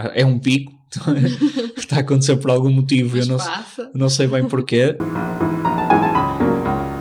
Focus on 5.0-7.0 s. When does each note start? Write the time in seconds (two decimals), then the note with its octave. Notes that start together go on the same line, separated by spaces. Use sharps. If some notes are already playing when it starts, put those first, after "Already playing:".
Already playing: G#2 E3 G#3
5.15 A#1
5.40 G#2 E3 G#3
5.65 A#1 A#5
5.78 A5
5.90 G#2 E3 G#3 G#5
6.02 A5
6.15 C#2 B5
6.40 C#3 F#3 A#3 D4
6.65 C#2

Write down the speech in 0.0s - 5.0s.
É um pico. está a acontecer por algum motivo, eu não, não sei bem porquê.